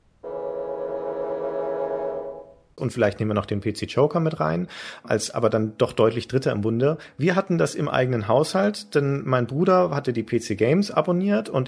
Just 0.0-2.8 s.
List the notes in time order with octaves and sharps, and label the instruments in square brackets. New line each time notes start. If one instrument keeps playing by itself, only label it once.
[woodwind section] D#2 C#3 E3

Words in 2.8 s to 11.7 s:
und vielleicht nehmen wir noch den PC Joker mit rein, als aber dann doch deutlich Dritter im Bunde. Wir hatten das im eigenen Haushalt, denn mein Bruder hatte die PC Games abonniert und